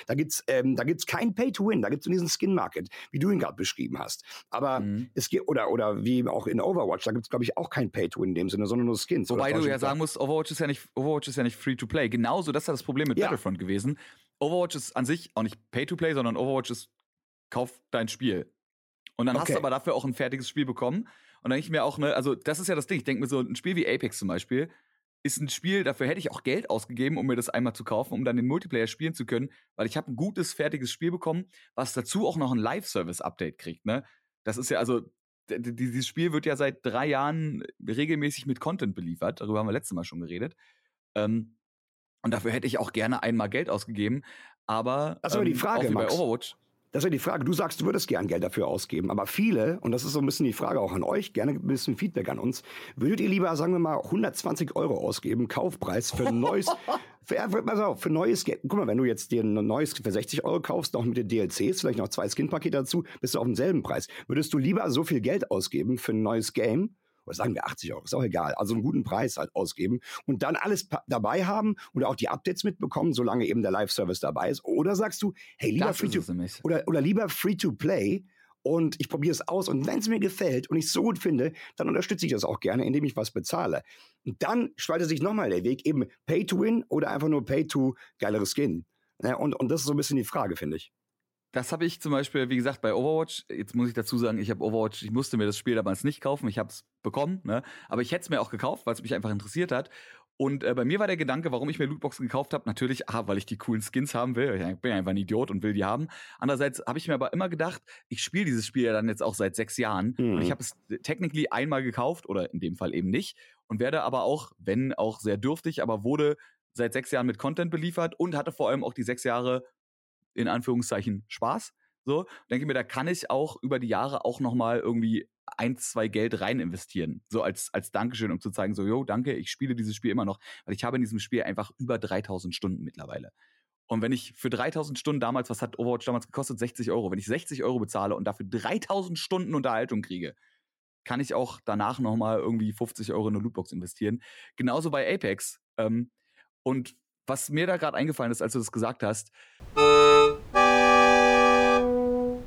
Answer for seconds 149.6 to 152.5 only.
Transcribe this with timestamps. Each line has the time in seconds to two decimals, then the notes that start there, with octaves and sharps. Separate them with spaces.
149.77 D3 A4 D#6 E6
150.55 B3 G4 D5 G#5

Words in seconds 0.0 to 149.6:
Da gibt's, ähm, da gibt's kein Pay-to-Win, da gibt's diesen Skin-Market, wie du ihn gerade beschrieben hast. Aber mhm. es gibt, oder, oder wie auch in Overwatch, da gibt's glaube ich, auch kein Pay-to-Win in dem Sinne, sondern nur Skins. Wobei du ja sagen musst, Overwatch ist ja nicht, Overwatch ist ja nicht Free-to-Play. Genauso, das ist ja das Problem mit ja. Battlefront gewesen. Overwatch ist an sich auch nicht Pay-to-Play, sondern Overwatch ist, kauf dein Spiel. Und dann okay. hast du aber dafür auch ein fertiges Spiel bekommen. Und dann denke ich mir auch, ne, also das ist ja das Ding. Ich denke mir so, ein Spiel wie Apex zum Beispiel ist ein Spiel, dafür hätte ich auch Geld ausgegeben, um mir das einmal zu kaufen, um dann den Multiplayer spielen zu können, weil ich habe ein gutes, fertiges Spiel bekommen, was dazu auch noch ein Live-Service-Update kriegt, ne? Das ist ja, also, dieses Spiel wird ja seit drei Jahren regelmäßig mit Content beliefert. Darüber haben wir letztes Mal schon geredet. Ähm, und dafür hätte ich auch gerne einmal Geld ausgegeben. Aber, ist aber die ähm, Frage, ähm, auch wie Max. bei Overwatch. Das ist ja die Frage. Du sagst, du würdest gern Geld dafür ausgeben. Aber viele, und das ist so ein bisschen die Frage auch an euch, gerne ein bisschen Feedback an uns, würdet ihr lieber, sagen wir mal, 120 Euro ausgeben, Kaufpreis für ein neues, für, pass auf, für neues Geld. Guck mal, wenn du jetzt dir ein neues für 60 Euro kaufst, noch mit den DLCs, vielleicht noch zwei Skin-Pakete dazu, bist du auf demselben Preis. Würdest du lieber so viel Geld ausgeben für ein neues Game, oder sagen wir 80 Euro, ist auch egal, also einen guten Preis halt ausgeben und dann alles dabei haben und auch die Updates mitbekommen, solange eben der Live-Service dabei ist. Oder sagst du, hey, lieber free to, oder, oder lieber free to play und ich probiere es aus und wenn es mir gefällt und ich es so gut finde, dann unterstütze ich das auch gerne, indem ich was bezahle. Und dann spaltet sich nochmal der Weg, eben Pay to Win oder einfach nur Pay to geilere Skin. Ja, und, und das ist so ein bisschen die Frage, finde ich das habe ich zum Beispiel, wie gesagt, bei Overwatch. Jetzt muss ich dazu sagen, ich habe Overwatch, ich musste mir das Spiel damals nicht kaufen, ich habe es bekommen, ne? aber ich hätte es mir auch gekauft, weil es mich einfach interessiert hat. Und äh, bei mir war der Gedanke, warum ich mir Lootboxen gekauft habe, natürlich, ah, weil ich die coolen Skins haben will. Ich bin einfach ein Idiot und will die haben. Andererseits habe ich mir aber immer gedacht, ich spiele dieses Spiel ja dann jetzt auch seit sechs Jahren mhm. und ich habe es technically einmal gekauft oder in dem Fall eben nicht und werde aber auch, wenn auch sehr dürftig, aber wurde seit sechs Jahren mit Content beliefert und hatte vor allem auch die sechs Jahre in Anführungszeichen Spaß. So, denke mir, da kann ich auch über die Jahre auch noch mal irgendwie ein, zwei Geld rein investieren. So als, als Dankeschön, um zu zeigen, so, yo, danke, ich spiele dieses Spiel immer noch. Weil ich habe in diesem Spiel einfach über 3000 Stunden mittlerweile. Und wenn ich für 3000 Stunden damals, was hat Overwatch damals gekostet? 60 Euro. Wenn ich 60 Euro bezahle und dafür 3000 Stunden Unterhaltung kriege, kann ich auch danach noch mal irgendwie 50 Euro in eine Lootbox investieren. Genauso bei Apex. Ähm, und was mir da gerade eingefallen ist, als du das gesagt hast,